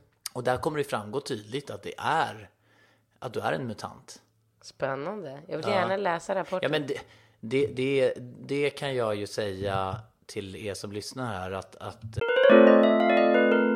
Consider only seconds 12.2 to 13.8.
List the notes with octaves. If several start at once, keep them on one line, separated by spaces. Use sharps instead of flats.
A#4
B4
C5
C#5
A3 C4 F4 A4 D5
D#5
E5
F5
D5
D#5
B4
A#4